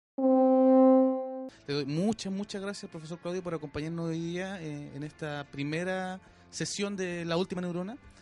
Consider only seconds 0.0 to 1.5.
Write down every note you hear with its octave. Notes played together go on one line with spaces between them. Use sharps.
C4